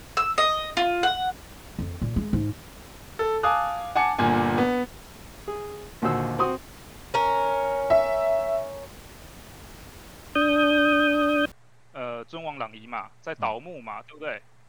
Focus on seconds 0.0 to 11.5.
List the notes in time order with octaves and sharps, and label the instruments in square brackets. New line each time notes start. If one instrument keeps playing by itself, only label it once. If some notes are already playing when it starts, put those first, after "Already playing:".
[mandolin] E6
D#5
F4
F#5
[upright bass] F2
A#2
G#3
G#2
[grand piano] A4
F5 G#5 A5 D6 D#6 F#6
F#5 G#5 A5 D6 C#7
G1 A#2 G#5
B3
[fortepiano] G#4
A#1 D#2 D3 F#4 C5 E6
C4 F#4 C6 D#6
[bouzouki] C#4 A#4
[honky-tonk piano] E5
[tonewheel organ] D4 D#6 G6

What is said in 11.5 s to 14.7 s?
呃尊王攘夷嘛，在倒幕嘛，对不对？